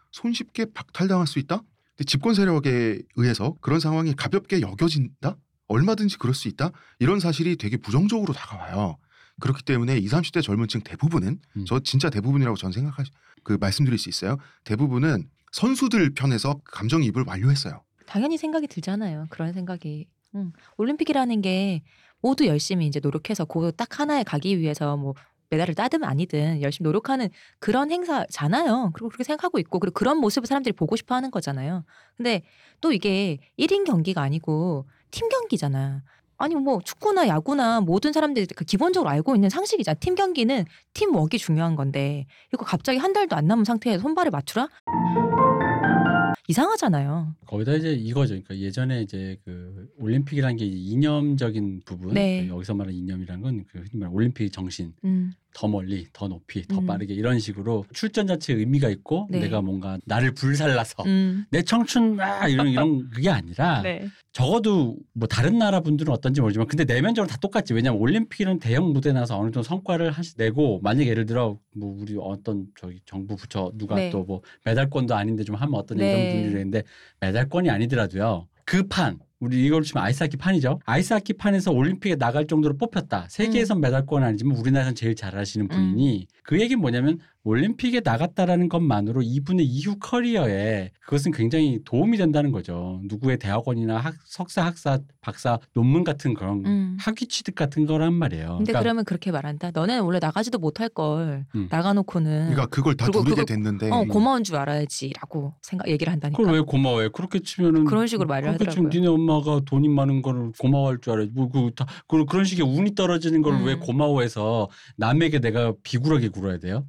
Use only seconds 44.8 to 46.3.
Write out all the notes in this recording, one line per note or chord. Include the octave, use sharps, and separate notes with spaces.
A#5
A#1 A5
A3 A#4 A#5
A#5
A3 C5 C6
A#2 A5 A6
A#1 G5 G6
A3 F5 F6